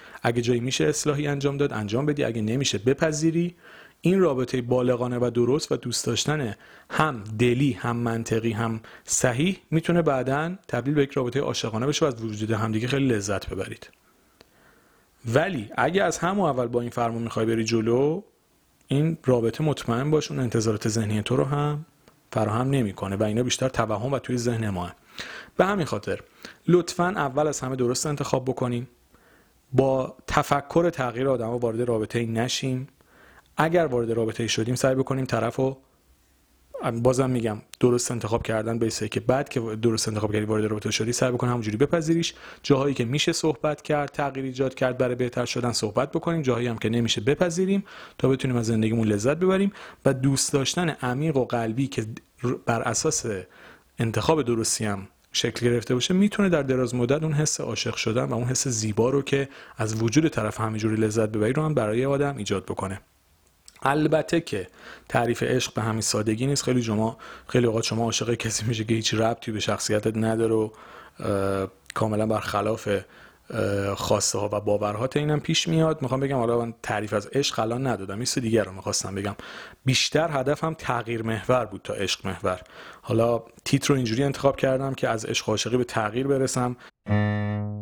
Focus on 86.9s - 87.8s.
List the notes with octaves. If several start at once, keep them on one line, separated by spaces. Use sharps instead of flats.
G#2